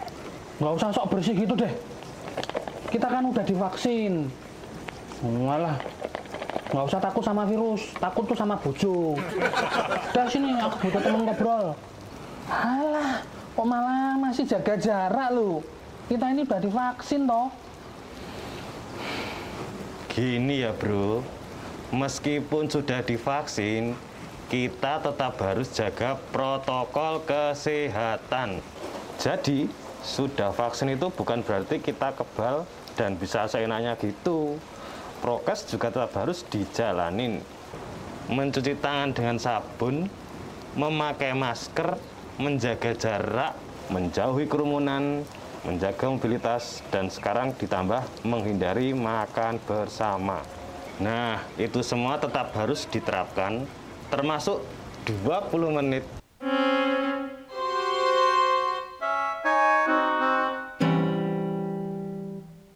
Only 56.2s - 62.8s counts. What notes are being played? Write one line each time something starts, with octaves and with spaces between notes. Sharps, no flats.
C4 C#4
F#4 G4 C5 C6
C#4 E5
D#4 C#5 G#5
C4 D#4 F#4
C4
E3 G3 C4 C#4